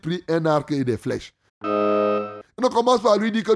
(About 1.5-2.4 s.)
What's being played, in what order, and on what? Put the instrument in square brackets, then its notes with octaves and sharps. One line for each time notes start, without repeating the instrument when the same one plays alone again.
[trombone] G#2 [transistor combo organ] D#4 E5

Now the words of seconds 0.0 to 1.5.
prit un arc et des flèches.